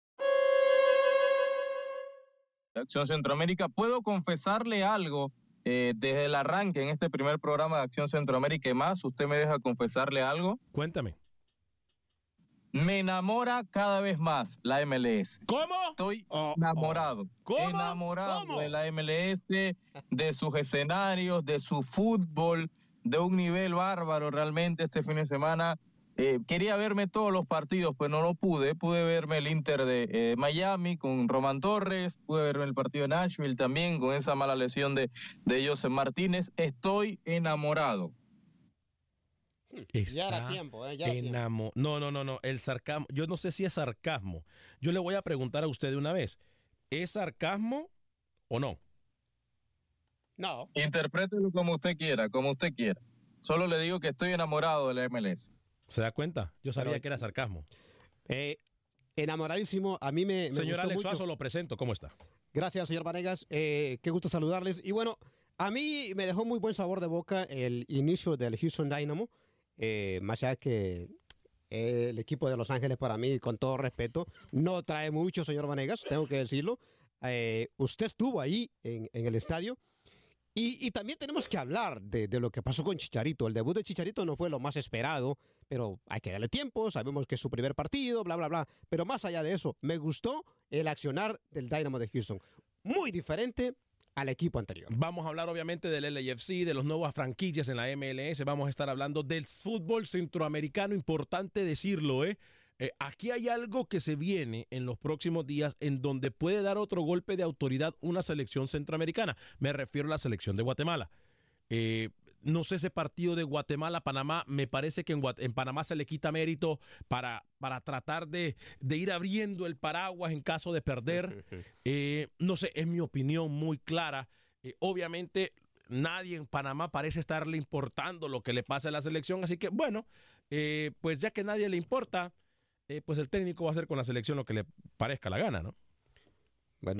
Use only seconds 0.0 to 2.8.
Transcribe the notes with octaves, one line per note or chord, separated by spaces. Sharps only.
C5 C#5